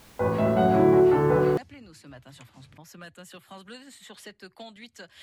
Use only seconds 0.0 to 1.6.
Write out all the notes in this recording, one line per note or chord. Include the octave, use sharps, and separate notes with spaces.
A1 B4
A2 E5
F#2 F#5
D3 E4
D2 F#4
D3 A4
B1 B4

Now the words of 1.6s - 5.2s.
Appelez-nous ce matin sur France Bleu. Ce matin sur France Bleu, sur cette conduite